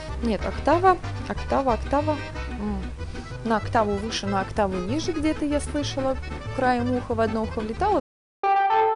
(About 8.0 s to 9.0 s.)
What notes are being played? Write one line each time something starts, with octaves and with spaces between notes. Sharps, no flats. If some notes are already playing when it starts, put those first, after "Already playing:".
G4
G4
A4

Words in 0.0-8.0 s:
Нет, октава, октава, октава на октаву выше, на октаву ниже где-то я слышала. Краем уха в одно ухо влетало,